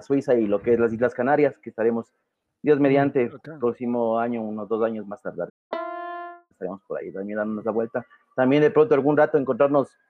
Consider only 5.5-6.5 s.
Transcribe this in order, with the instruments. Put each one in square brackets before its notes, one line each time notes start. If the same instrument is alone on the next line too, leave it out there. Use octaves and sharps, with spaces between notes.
[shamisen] E4 [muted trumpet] F4